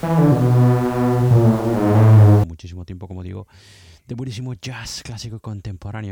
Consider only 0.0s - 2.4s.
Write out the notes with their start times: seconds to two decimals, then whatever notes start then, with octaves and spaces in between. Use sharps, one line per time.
0.03 E3
0.18 D3
0.32 B2
1.31 A#2
1.44 A2
1.59 A#2
1.73 G#2
1.94 A2
2.16 G#2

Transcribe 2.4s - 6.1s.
muchísimo tiempo, como digo, de buenísimo jazz clásico y contemporáneo.